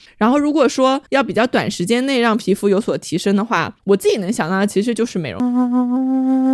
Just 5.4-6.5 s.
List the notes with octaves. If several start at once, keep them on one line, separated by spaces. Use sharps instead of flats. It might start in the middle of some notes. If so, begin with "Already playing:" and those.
Already playing: B3
C4